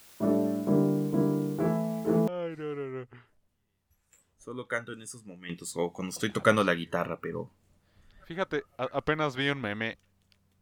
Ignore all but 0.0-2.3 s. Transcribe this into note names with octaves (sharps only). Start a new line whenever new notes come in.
A2 G3 D4 A4
D3 G3 A#3 E4
D3 G3 A#3 E4
E3 A3 E4 A4
E3 A3 E4 A4